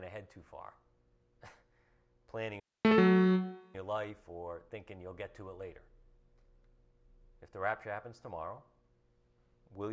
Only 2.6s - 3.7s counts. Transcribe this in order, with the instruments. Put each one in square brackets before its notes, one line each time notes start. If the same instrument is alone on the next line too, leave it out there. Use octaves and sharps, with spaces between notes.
[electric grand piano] A3
A4
F#3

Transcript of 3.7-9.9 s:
your life or thinking you'll get to it later. If the rapture happens tomorrow, will